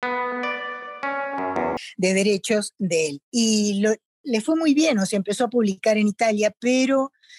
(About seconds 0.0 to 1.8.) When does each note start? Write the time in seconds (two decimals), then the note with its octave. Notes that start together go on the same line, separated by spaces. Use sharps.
0.03 B3
0.43 D5
1.03 C#4
1.38 F#2
1.56 E2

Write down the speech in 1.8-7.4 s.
de derechos de él. Y le fue muy bien, o sea, empezó a publicar en Italia, pero